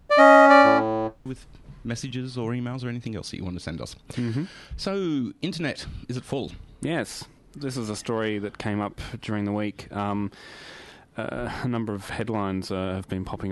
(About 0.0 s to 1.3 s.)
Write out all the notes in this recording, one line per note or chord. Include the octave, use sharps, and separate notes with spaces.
D5
C#4 D#5
D5
A2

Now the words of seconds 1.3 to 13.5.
with messages or emails or anything else that you want to send us. Mm-hmm. So, internet, is it full? Yes, this is a story that came up during the week. Um, a number of headlines uh, have been popping